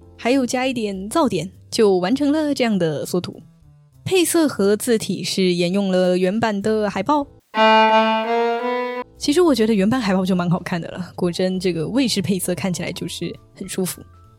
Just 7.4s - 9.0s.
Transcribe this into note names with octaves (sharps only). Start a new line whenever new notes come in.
A3
A3
A#3
B3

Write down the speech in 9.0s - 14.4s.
其实我觉得原版海报就蛮好看的了，果真这个卫士配色看起来就是很舒服。